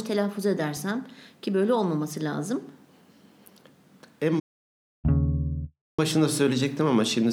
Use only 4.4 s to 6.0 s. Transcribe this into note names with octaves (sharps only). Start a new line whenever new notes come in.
D#2 C#3